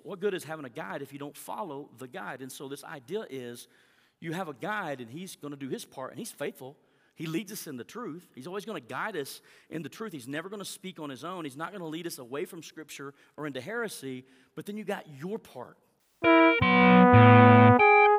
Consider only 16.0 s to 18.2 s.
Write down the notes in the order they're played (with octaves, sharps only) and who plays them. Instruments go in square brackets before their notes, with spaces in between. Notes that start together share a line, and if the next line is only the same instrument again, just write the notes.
[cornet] E4 [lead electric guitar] A#4
[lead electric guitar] F#3 C6 [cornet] B3
[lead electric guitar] A2
[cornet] G#4 [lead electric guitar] G5